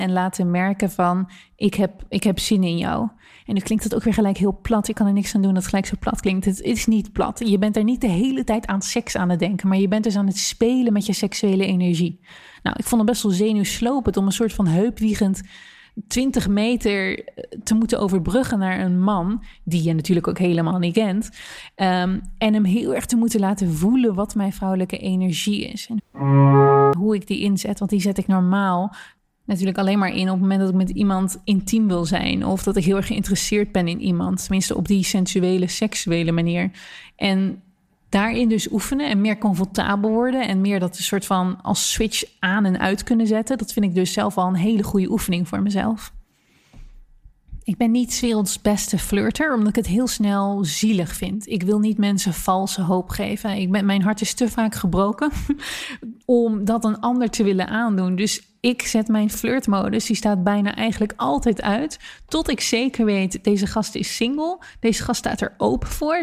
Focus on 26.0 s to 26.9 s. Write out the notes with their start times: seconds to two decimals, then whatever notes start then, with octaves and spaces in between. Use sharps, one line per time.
26.17 C#3
26.50 G#4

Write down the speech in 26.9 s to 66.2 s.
hoe ik die inzet. Want die zet ik normaal natuurlijk alleen maar in op het moment dat ik met iemand intiem wil zijn. Of dat ik heel erg geïnteresseerd ben in iemand. Tenminste op die sensuele, seksuele manier. En daarin dus oefenen en meer comfortabel worden. En meer dat een soort van als switch aan en uit kunnen zetten. Dat vind ik dus zelf al een hele goede oefening voor mezelf. Ik ben niet werelds beste flirter, omdat ik het heel snel zielig vind. Ik wil niet mensen valse hoop geven. Ik ben, mijn hart is te vaak gebroken om dat een ander te willen aandoen. Dus ik zet mijn flirtmodus, die staat bijna eigenlijk altijd uit. Tot ik zeker weet, deze gast is single. Deze gast staat er open voor.